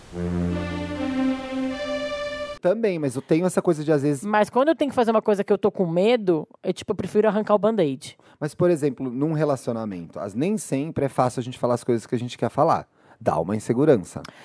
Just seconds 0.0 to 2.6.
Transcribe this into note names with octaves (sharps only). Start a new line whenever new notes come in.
F2
D4
C4
D5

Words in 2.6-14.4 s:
também, mas eu tenho essa coisa de às vezes. Mas quando eu tenho que fazer uma coisa que eu tô com medo, é tipo, eu prefiro arrancar o band-aid. Mas, por exemplo, num relacionamento, as, nem sempre é fácil a gente falar as coisas que a gente quer falar. Dá uma insegurança.